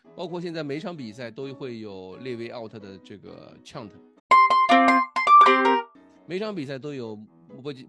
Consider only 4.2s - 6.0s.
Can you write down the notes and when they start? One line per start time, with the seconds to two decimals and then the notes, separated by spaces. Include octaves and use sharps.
4.31 C6
4.50 C6
4.69 C4 F4 D6
4.88 C6
5.16 C6
5.27 D6
5.41 D6
5.46 C4 G4 C6
5.65 A#4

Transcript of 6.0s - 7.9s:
每场比赛都有波